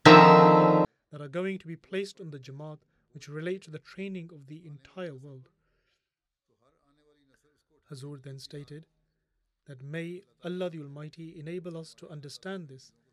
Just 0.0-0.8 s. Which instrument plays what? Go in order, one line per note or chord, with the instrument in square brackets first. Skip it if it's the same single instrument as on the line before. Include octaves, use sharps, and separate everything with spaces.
[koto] D3 D#3 F3 C4 E5 A#5